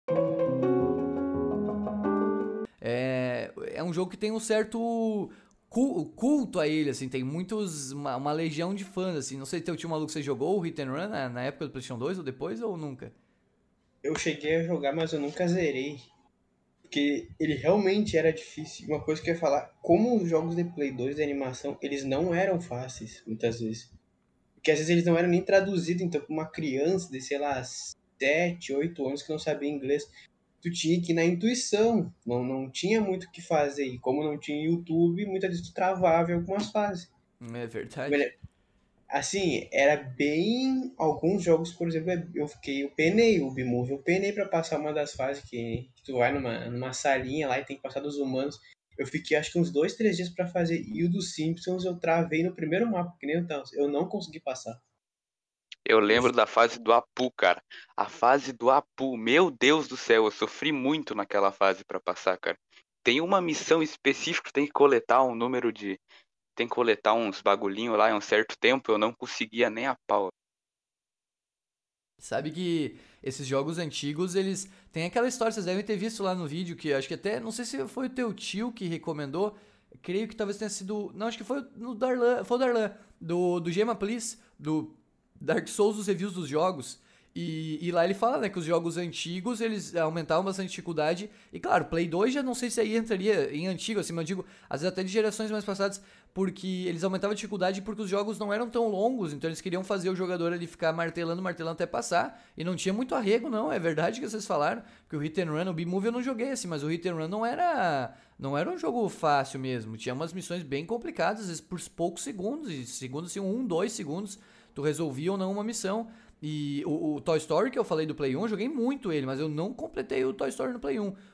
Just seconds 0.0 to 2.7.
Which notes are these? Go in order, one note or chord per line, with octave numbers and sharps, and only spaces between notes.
E3 C5
C#5
E3
C5
C3
C#4 F#4
E2
C#4
C#4
E2
G#3
G#3
G#3
D4 G4
A3
A3